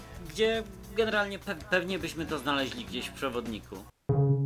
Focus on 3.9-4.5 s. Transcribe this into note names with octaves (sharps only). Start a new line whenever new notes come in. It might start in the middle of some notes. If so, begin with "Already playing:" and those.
C#3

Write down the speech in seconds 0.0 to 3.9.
gdzie generalnie pe pewnie byśmy to znaleźli gdzieś w przewodniku.